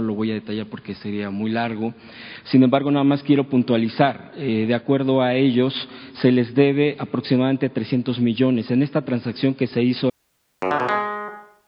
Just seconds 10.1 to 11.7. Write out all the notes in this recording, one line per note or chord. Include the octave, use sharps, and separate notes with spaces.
F#2
D3
B2
G#3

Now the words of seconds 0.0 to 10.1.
lo voy a detallar porque sería muy largo. Sin embargo, nada más quiero puntualizar, eh, de acuerdo a ellos, se les debe aproximadamente 300 millones. En esta transacción que se hizo